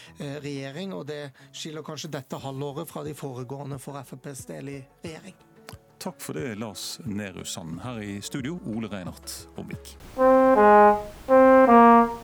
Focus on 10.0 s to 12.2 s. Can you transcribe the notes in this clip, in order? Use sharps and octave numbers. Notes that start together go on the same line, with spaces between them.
C4
G#3
C4
A#3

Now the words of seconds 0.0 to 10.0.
regjering det skiller kanskje dette halvåret fra de foregående for FrPs del i regjering. Takk for det, Lars Nehru Sand. Her i studio, Ole Reinert Omvik.